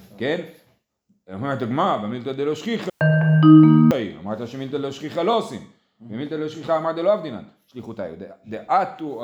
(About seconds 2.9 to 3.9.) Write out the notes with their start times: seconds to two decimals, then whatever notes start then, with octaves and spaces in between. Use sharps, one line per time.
3.01 D#3
3.22 D#3
3.43 D#4
3.63 A#3